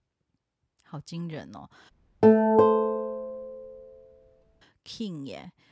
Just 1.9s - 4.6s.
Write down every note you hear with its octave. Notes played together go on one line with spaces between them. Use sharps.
A3
C5